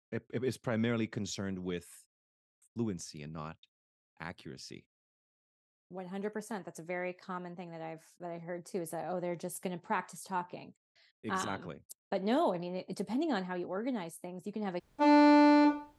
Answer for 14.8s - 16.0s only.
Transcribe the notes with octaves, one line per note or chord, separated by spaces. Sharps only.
D4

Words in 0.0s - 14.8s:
is primarily concerned with fluency and not accuracy 100% that's a very common thing that i've that i heard too is that oh they're just going to practice talking Um, Exactly. but no, I mean, it, depending on how you organize things, you can have a